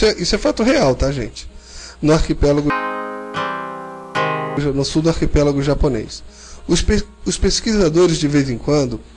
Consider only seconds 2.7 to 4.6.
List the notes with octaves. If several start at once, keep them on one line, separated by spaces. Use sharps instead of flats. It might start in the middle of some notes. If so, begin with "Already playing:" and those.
Already playing: G#3 C4 D#4
E3 G3 C4
C3 D#3 G#3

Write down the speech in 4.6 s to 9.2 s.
no sul do arquipélago japonês. Os, pe- os pesquisadores, de vez em quando,